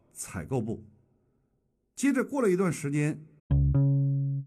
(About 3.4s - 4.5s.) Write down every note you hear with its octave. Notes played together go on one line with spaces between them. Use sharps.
C#2
C#3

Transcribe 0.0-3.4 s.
采购部。接着过了一段时间，